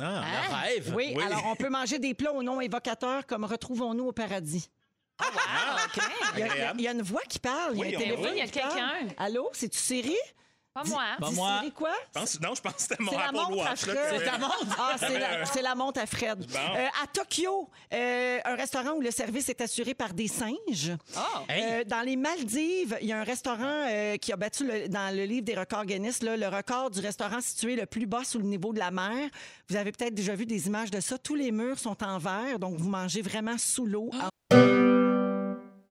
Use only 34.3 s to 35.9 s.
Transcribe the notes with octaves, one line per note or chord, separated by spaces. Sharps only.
G3 B3